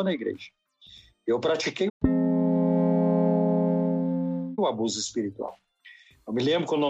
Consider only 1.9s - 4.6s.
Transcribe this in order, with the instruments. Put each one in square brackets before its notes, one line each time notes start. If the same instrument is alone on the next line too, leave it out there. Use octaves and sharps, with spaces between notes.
[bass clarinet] F3 [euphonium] G#3 [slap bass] C4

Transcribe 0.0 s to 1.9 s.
na igreja. Eu pratiquei